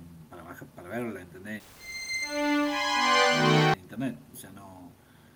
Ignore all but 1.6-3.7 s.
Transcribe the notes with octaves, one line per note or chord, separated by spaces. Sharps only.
C7
D4
G#5 B5 C6
B3 D5 G5 C6 F#6
D#3 A3 F#4 F#5 G5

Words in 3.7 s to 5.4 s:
en internet, o sea no